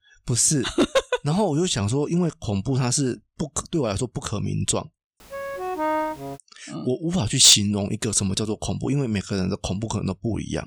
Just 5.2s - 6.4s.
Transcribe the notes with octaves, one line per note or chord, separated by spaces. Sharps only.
C#5
F#4
D#4
C#3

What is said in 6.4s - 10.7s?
嗯我无法去形容一个什么叫做恐怖，因为每个人的恐怖可能都不一样。